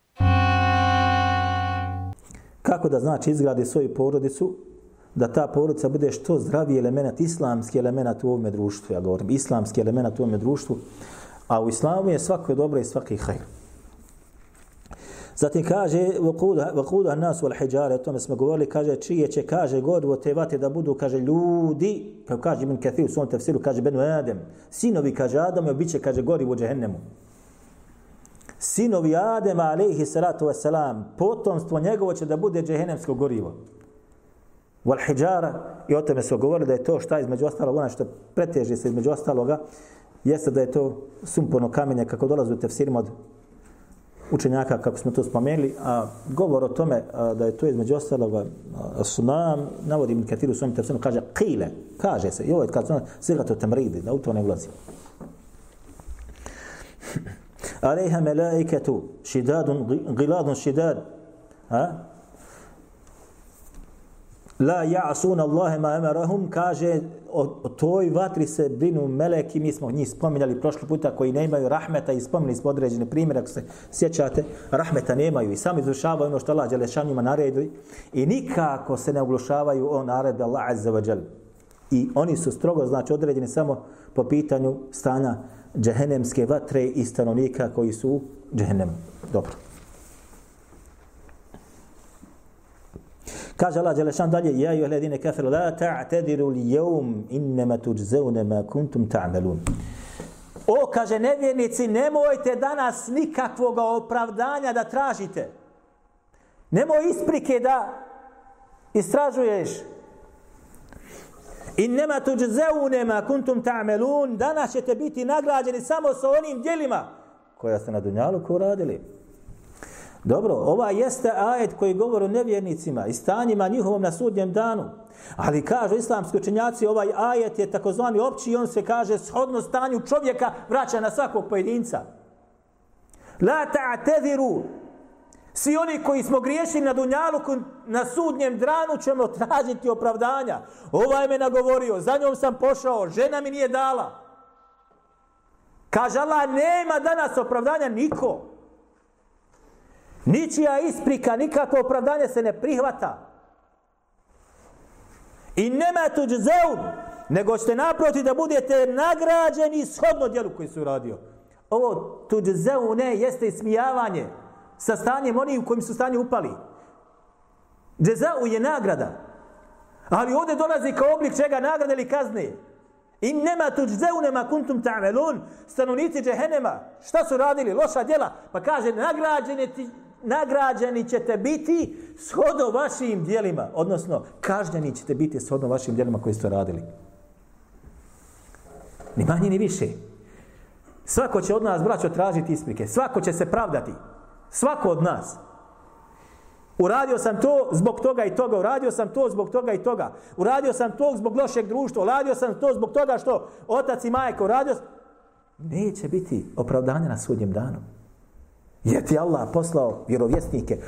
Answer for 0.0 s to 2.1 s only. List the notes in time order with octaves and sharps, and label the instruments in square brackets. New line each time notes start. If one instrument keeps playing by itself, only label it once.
[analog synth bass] F#2 [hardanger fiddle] C4 F#4